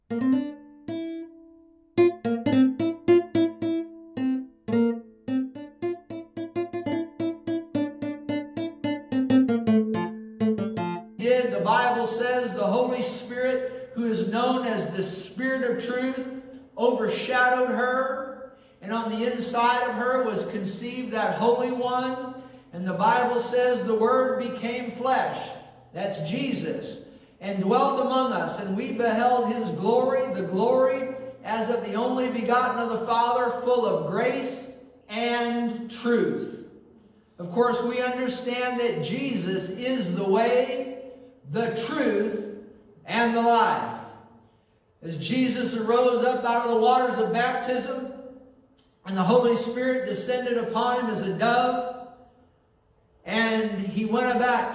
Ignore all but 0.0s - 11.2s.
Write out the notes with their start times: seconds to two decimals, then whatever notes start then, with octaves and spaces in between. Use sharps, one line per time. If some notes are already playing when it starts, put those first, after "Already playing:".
0.10 A#3
0.21 C4
0.32 D4
0.88 E4
1.98 F4
2.25 A#3
2.46 D4
2.52 C4
2.79 E4
3.08 F4
3.35 E4
3.62 E4
4.17 C4
4.68 A3
4.72 A#3
5.28 C4
5.55 D4
5.82 F4
6.10 E4
6.37 E4
6.56 F4
6.73 F4
6.86 D4
6.92 E4
7.20 E4
7.47 E4
7.75 D4
8.02 D4
8.29 D4
8.57 E4
8.84 D4
9.12 C4
9.30 C4
9.48 A#3
9.67 A3
9.94 F3
10.40 A3
10.58 G3
10.77 F3